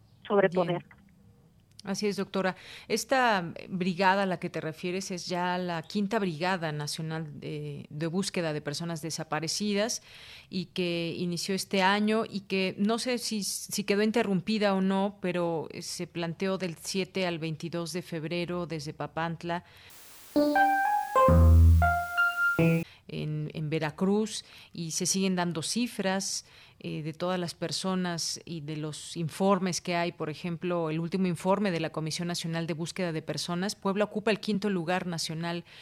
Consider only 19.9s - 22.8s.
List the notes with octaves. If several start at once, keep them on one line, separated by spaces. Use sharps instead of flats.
D4
G5
G#5
C5
E2
F5
F6
E3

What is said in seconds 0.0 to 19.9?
sobreponernos. Así es, doctora. Esta brigada a la que te refieres es ya la quinta brigada nacional de, búsqueda de personas desaparecidas y que inició este año y que no sé si, si quedó interrumpida o no, pero se planteó del 7 al 22 de febrero desde Papantla